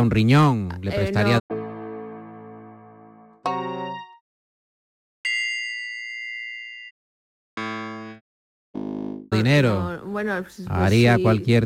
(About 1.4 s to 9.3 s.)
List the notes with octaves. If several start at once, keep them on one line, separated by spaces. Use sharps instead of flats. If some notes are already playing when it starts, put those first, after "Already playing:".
A1 A3
C3 F#3 F#4 A#5
B6 C7 F7
A2
G#1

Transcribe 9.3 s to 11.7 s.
dinero, bueno, pues, pues haría cualquier